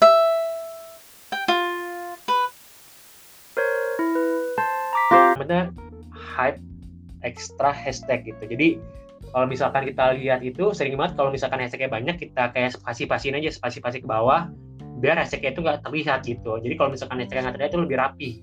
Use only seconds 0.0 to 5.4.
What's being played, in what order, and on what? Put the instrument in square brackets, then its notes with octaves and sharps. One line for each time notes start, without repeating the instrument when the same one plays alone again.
[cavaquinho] E5
G5
F4
B4
[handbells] A#4 C5 C#5
E4
B4
[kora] C5 [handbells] A5
[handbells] A#5 D6 B6
[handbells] C4 A#6 [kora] F4 G4 C5